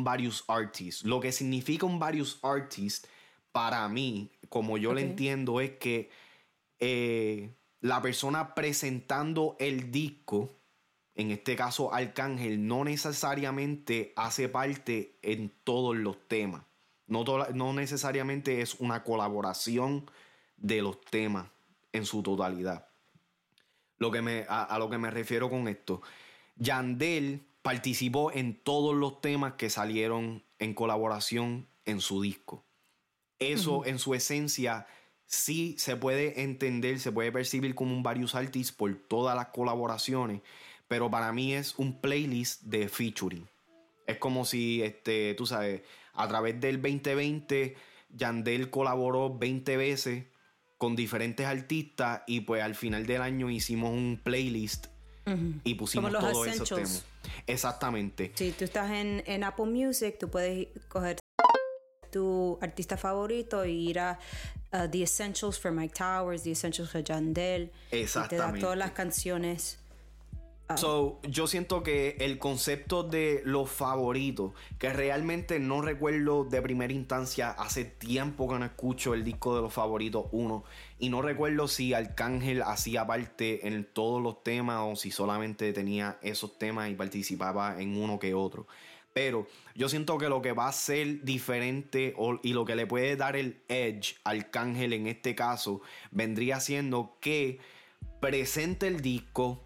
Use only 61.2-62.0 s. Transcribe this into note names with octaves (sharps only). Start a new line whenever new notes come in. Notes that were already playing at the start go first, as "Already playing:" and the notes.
F5
B5
A#5
C5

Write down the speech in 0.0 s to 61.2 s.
various artist. Lo que significa un various artist para mí, como yo lo entiendo, es que eh, la persona presentando el disco, en este caso Arcángel, no necesariamente hace parte en todos los temas. No, no necesariamente es una colaboración de los temas en su totalidad. Lo que me, a, a lo que me refiero con esto. Yandel participó en todos los temas que salieron en colaboración en su disco. Eso en su esencia sí se puede entender, se puede percibir como un varios artists por todas las colaboraciones, pero para mí es un playlist de featuring. Es como si, este, tú sabes, a través del 2020, Yandel colaboró 20 veces con diferentes artistas y pues al final del año hicimos un playlist y pusimos todos esos temas. Exactamente. Si tú estás en, Apple Music, tú puedes coger